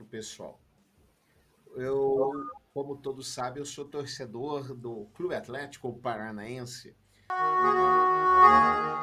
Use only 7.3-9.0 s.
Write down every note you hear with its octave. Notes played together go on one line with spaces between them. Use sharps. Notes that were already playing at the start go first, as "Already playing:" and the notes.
Already playing: F#4
D#3
D#2
G#4
D#2 F#4
D#3
D#3
D#2
D#2 G#4
D#3
D#3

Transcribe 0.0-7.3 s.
pessoal. Eu, como todos sabem, eu sou torcedor do Clube Atlético Paranaense,